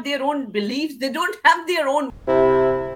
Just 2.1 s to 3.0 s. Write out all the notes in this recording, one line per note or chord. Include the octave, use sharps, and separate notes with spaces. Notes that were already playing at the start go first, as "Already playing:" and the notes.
C3 E4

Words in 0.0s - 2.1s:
their own beliefs. They don't have their own